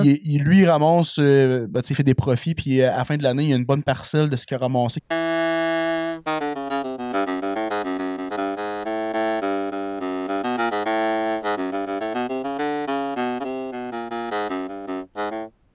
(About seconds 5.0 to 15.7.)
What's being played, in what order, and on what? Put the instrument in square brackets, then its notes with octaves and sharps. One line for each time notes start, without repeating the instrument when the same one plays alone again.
[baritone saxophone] E3
D#3
D3
C#3
C#3
C3
B2
G2
F#2
G2
A2
G#2
F#2
F#2
F#2
G#2
G2
G#2
A2
A2
G2
G2
F#2
G2
B2
A#2
G#2
A2
G#2
F#2
G2
G2
A2
B2
C3
C#3
D3
C#3
B2
C#3
C3
B2
A#2
A#2
G#2
F#2
G2
F#2
G#2
A2